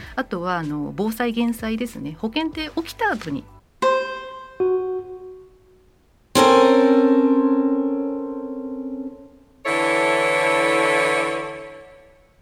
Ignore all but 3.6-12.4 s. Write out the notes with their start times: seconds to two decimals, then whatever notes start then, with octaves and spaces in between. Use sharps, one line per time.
3.82 C5
4.60 F#4
6.35 C4 C#4 A4 A#4
9.66 D3 E3 E4 A4 C#5